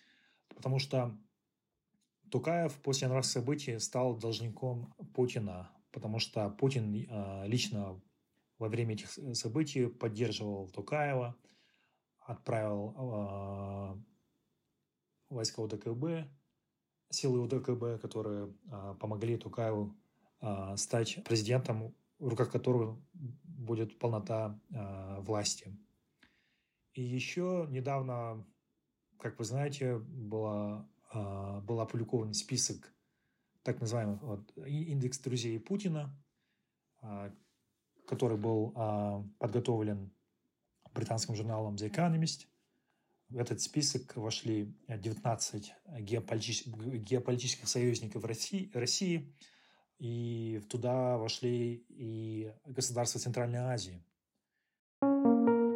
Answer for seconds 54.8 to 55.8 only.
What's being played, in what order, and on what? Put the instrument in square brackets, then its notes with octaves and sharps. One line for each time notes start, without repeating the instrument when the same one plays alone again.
[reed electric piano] C#4
A#3
A#4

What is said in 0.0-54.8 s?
Потому что Тукаев после январских событий стал должником Путина, потому что Путин лично во время этих событий поддерживал Тукаева, отправил э, войска УДКБ, силы УДКБ, которые э, помогли Тукаеву э, стать президентом, в руках которого будет полнота э, власти. И еще недавно, как вы знаете, была, э, был опубликован список так называемый вот, индекс друзей Путина, который был а, подготовлен британским журналом The Economist. В этот список вошли 19 геополитических, геополитических союзников России, России, и туда вошли и государства Центральной Азии.